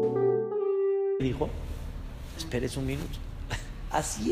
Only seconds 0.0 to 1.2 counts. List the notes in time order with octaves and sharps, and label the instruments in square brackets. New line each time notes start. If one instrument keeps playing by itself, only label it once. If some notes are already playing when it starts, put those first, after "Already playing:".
Already playing: [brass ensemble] B2 G#3 C#4 F#4 A4
[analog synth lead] G4
G#4
G4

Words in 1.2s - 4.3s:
dijo, espérese un minuto. Así